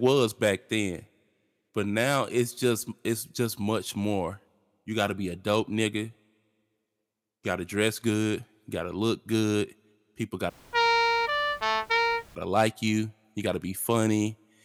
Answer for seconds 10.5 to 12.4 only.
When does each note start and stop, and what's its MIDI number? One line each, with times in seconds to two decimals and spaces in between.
10.75 11.23 70
11.27 11.53 74
11.61 11.80 57
11.90 12.17 70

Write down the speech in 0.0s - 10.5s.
was back then but now it's just it's just much more you got to be a dope nigga. Got to dress good. Got to look good. People got